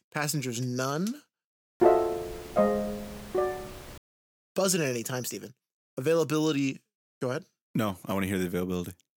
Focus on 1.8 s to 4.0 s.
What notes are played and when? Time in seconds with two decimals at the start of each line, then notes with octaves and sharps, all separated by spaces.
1.81 F4 F#4 A4 C#5 D#5 E5
2.56 G#3 C5 D#5 F5
3.35 F#4 D5